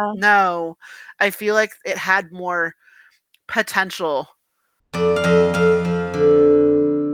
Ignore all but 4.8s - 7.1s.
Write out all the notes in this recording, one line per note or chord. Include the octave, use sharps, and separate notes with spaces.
F2 D5
F5
F2 D#5
F2 F5
F3
D3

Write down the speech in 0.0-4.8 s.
No, I feel like it had more potential.